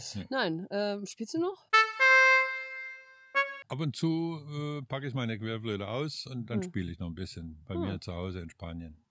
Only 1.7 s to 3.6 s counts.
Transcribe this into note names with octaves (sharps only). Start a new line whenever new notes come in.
A4
C5
C#5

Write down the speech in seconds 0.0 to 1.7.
Ja. Nein, ähm, spielst du noch?